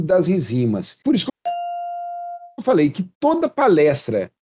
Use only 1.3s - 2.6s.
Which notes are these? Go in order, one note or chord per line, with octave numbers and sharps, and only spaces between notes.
F5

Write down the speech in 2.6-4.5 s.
eu falei que toda palestra